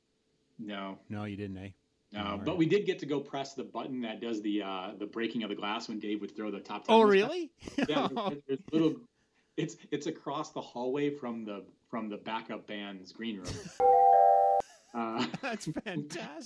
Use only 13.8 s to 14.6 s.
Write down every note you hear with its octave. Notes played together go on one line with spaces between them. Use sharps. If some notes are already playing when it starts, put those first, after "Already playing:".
Already playing: B4 G5
F5
D5 E5